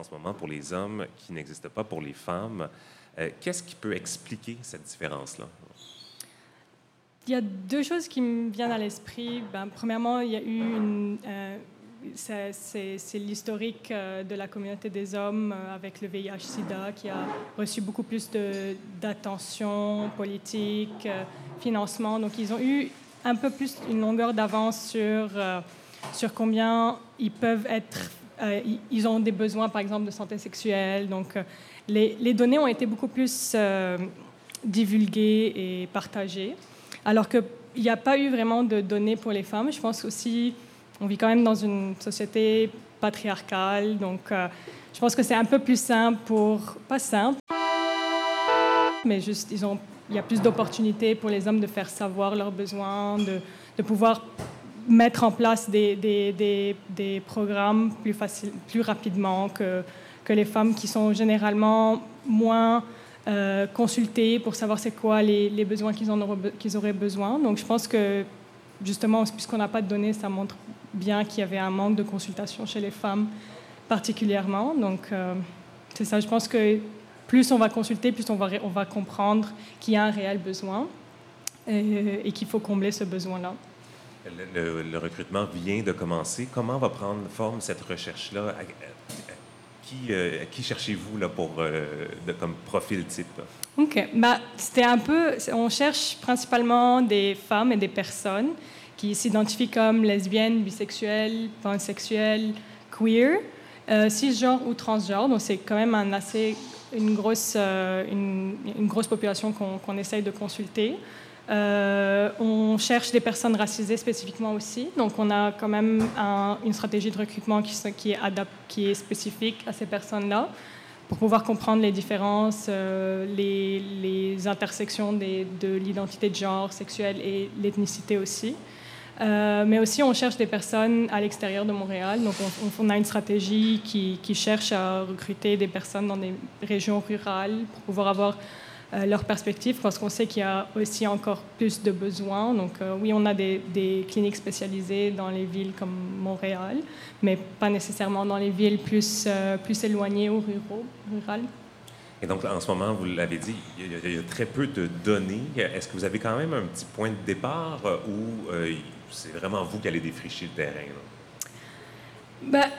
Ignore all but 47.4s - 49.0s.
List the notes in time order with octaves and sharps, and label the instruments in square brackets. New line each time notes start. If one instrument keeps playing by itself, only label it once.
[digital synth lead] E4 [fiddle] G4 B5
[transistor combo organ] A4 B4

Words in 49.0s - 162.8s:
mais juste, ils ont, il y a plus d'opportunités pour les hommes de faire savoir leurs besoins, de, de pouvoir mettre en place des, des, des, programmes plus, facile, plus rapidement que, que les femmes qui sont généralement moins euh, consultées pour savoir c'est quoi les, les besoins qu'ils, qu'ils auraient besoin. Donc je pense que justement, puisqu'on n'a pas de données, ça montre bien qu'il y avait un manque de consultation chez les femmes particulièrement. Donc, euh, c'est ça, je pense que plus on va consulter, plus on va, on va comprendre qu'il y a un réel besoin et, qu'il faut combler ce besoin-là. Le, recrutement vient de commencer. Comment va prendre forme cette recherche-là? Qui, euh, qui cherchez-vous là, pour, euh, comme profil type? OK. Bah, c'était un peu... On cherche principalement des femmes et des personnes qui s'identifient comme lesbiennes, bisexuelles, pansexuelles, queer, euh, cisgenre ou transgenre. Donc c'est quand même un assez, une, grosse, euh, une, grosse population qu'on essaye de consulter. Euh, on cherche des personnes racisées spécifiquement aussi. Donc on a quand même une stratégie de recrutement qui, qui, est, qui est spécifique à ces personnes-là pour pouvoir comprendre les différences, les, les, intersections de l'identité de genre sexuelle et l'ethnicité aussi. Euh, mais aussi, on cherche des personnes à l'extérieur de Montréal. Donc, on, a une stratégie qui, cherche à recruter des personnes dans des régions rurales pour pouvoir avoir euh, leur perspective, parce qu'on sait qu'il y a aussi encore plus de besoins. Donc, euh, oui, on a des, cliniques spécialisées dans les villes comme Montréal, mais pas nécessairement dans les villes plus, plus éloignées ou rurales. Et donc, en ce moment, vous l'avez dit, il y, a, très peu de données. Est-ce que vous avez quand même un petit point de départ où c'est vraiment vous qui allez défricher le terrain. Ben,